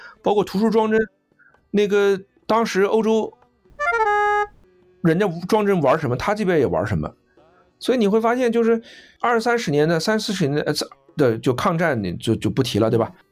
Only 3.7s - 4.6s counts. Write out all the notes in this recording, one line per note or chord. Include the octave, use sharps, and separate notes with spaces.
D5
F5
A#4
A4
G#4